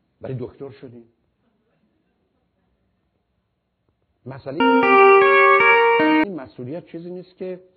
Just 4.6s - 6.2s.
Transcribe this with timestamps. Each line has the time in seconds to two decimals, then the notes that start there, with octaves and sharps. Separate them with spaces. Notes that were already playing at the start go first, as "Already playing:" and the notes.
Already playing: C4 A#4
4.83 G4
5.22 C#5
5.60 A#4
6.00 D#4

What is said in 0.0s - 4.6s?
ولی دکتر شدیم. مسئله